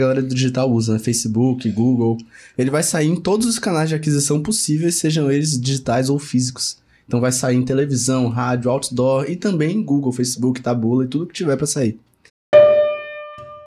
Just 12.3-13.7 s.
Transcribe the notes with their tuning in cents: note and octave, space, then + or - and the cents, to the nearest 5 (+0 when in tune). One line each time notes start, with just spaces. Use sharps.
D5 +25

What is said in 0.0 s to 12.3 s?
galera do digital usa, né? Facebook, Google. Ele vai sair em todos os canais de aquisição possíveis, sejam eles digitais ou físicos. Então vai sair em televisão, rádio, outdoor e também em Google, Facebook, Tabula e tudo que tiver para sair.